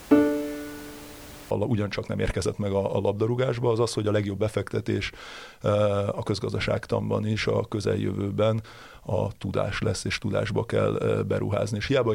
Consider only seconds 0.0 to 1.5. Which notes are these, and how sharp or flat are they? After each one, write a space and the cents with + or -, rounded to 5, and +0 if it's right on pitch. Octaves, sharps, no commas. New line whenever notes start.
D4 +0 A4 +0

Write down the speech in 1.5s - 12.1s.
a, ugyancsak nem érkezett meg a, a labdarúgásba, az az, hogy a legjobb befektetés a közgazdaságtanban is a közeljövőben a tudás lesz, és tudásba kell beruházni. És hiába